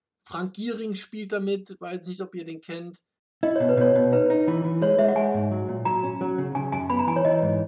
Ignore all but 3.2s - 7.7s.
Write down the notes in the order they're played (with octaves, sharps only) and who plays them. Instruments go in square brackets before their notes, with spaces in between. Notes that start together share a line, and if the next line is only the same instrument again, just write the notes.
[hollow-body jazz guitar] E4 [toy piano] D#5
[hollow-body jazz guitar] B2 [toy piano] C#5
[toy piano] B4
[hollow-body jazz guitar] B2 [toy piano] C#5
[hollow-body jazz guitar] B2
[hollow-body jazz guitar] D#4 [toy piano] B4
[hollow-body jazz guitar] D#4
E3
E3
[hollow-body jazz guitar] G#3 [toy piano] C#5
[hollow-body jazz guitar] G#3 [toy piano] E5
[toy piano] F#5
[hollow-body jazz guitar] G#3 [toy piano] G#5
[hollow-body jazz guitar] G#2
F#3
A#2
[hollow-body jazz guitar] F#3 [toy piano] A#5
[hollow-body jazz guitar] C#4
F#3
C#3
[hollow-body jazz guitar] C#3 [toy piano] G#5
[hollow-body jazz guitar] F#2 [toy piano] G#5
[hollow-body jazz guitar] B3 [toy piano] B5
[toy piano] A#5
[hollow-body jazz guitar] E3 [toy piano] G#5
[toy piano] C#5
[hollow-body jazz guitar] E3 [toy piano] D#5
[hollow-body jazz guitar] G#2